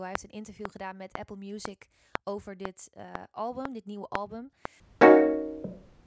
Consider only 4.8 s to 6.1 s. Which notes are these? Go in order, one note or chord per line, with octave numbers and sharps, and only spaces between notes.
A#3 C#4 D#4 F#4